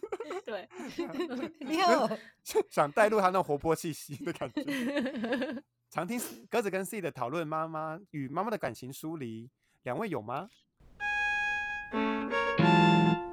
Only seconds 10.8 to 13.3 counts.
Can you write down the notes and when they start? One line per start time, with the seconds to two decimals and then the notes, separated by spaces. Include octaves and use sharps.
11.01 G#5
11.93 A3 C#4
12.30 A#4 C#5
12.59 E3 F#3 G#3 F4 A5